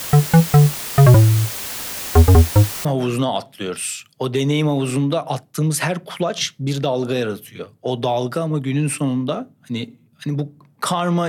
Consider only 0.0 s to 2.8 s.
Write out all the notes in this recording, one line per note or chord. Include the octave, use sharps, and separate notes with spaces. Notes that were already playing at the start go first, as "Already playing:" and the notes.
D3
E3
D3
C#3
B2
A2
E2
F#2
E2
G#2